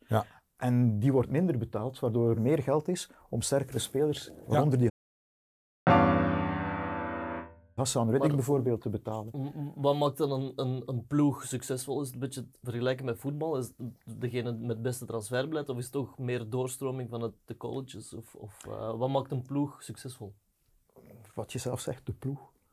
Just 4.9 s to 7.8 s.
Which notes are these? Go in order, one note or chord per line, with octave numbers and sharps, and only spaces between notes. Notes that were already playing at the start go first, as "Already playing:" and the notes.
E2 G2 C#4 F5 A5 D6